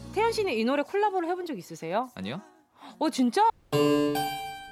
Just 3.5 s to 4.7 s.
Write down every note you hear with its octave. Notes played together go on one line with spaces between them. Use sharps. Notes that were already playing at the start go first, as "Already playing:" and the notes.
D3
G5